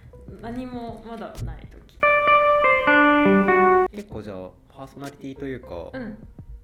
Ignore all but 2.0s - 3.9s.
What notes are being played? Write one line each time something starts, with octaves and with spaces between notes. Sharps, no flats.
D5
D5
C5
D4
G3
F#4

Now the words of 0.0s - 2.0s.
何もまだない時。